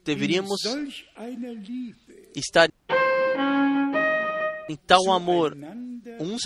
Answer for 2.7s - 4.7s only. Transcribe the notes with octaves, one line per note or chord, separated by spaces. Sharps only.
C5
C#4
D#5